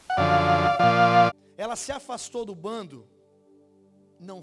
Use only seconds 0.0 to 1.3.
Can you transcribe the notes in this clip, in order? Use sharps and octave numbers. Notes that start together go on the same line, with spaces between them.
F#5
F#2 D3 F3 D5 F5
A#2 F3 D5 F5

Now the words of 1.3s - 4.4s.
ela se afastou do bando, não